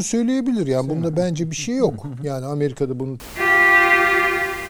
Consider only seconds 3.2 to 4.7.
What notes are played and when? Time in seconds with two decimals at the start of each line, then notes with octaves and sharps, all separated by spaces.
3.37 F4 G4